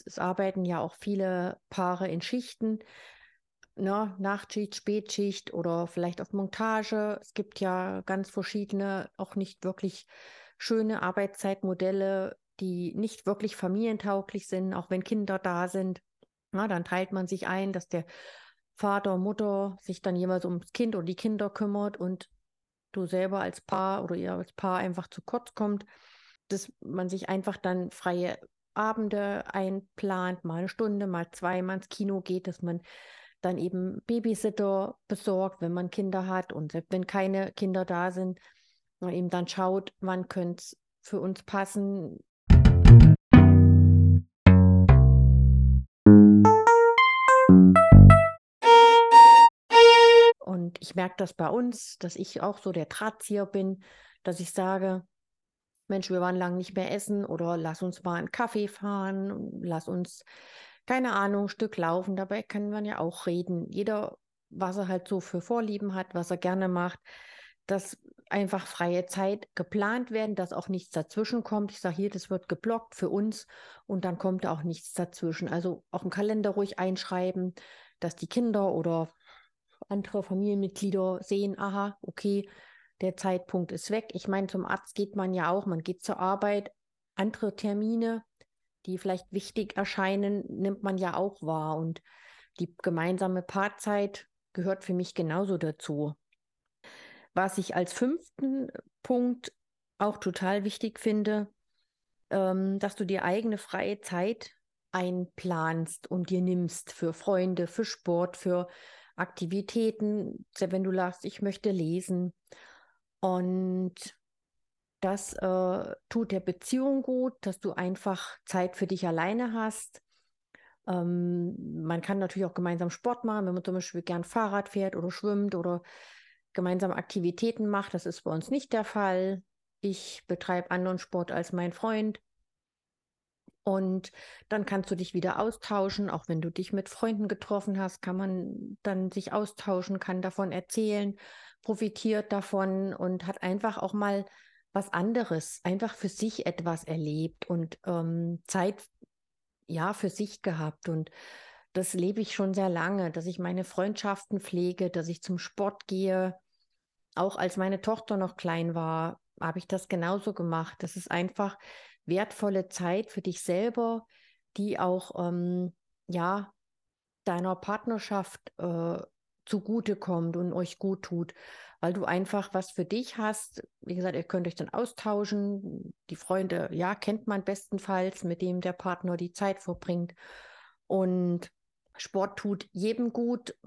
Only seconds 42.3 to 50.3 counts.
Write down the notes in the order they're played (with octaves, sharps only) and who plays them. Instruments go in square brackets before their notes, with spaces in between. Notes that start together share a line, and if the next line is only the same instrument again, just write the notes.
[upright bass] E2 C3
F2
A#2 A#3
A2 D#3
[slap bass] F#2 D#3 B3
F#2
C2
[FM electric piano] G#2
A4
A#4
C6
C5
F#2
E5
G1
E5
[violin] A#4
A#5
[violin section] A#4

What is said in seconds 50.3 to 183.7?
Und ich merke das bei uns, dass ich auch so der Drahtzieher bin, dass ich sage, Mensch, wir waren lange nicht mehr essen oder lass uns mal einen Kaffee fahren, lass uns, keine Ahnung, ein Stück laufen. Dabei kann man ja auch reden. Jeder, was er halt so für Vorlieben hat, was er gerne macht, dass einfach freie Zeit geplant werden, dass auch nichts dazwischen kommt. Ich sage hier, das wird geblockt für uns und dann kommt auch nichts dazwischen. Also auch im Kalender ruhig einschreiben, dass die Kinder oder andere Familienmitglieder sehen, aha, okay, der Zeitpunkt ist weg. Ich meine, zum Arzt geht man ja auch, man geht zur Arbeit, andere Termine, die vielleicht wichtig erscheinen, nimmt man ja auch wahr. Und die gemeinsame Paarzeit gehört für mich genauso dazu. Was ich als fünften Punkt auch total wichtig finde, ähm, dass du dir eigene freie Zeit einplanst und dir nimmst für Freunde, für Sport, für Aktivitäten, wenn du sagst, ich möchte lesen. Und das äh, tut der Beziehung gut, dass du einfach Zeit für dich alleine hast. Ähm, man kann natürlich auch gemeinsam Sport machen, wenn man zum Beispiel gern Fahrrad fährt oder schwimmt oder gemeinsam Aktivitäten macht. Das ist bei uns nicht der Fall. Ich betreibe anderen Sport als mein Freund. Und dann kannst du dich wieder austauschen. Auch wenn du dich mit Freunden getroffen hast, kann man dann sich austauschen, kann davon erzählen, profitiert davon und hat einfach auch mal was anderes, einfach für sich etwas erlebt und ähm, Zeit ja für sich gehabt. Und das lebe ich schon sehr lange, dass ich meine Freundschaften pflege, dass ich zum Sport gehe, auch als meine Tochter noch klein war, habe ich das genauso gemacht. Das ist einfach wertvolle Zeit für dich selber, die auch ähm, ja deiner Partnerschaft äh, zugutekommt und euch gut tut, weil du einfach was für dich hast. Wie gesagt, ihr könnt euch dann austauschen. Die Freunde, ja, kennt man bestenfalls, mit dem der Partner die Zeit verbringt. Und Sport tut jedem gut.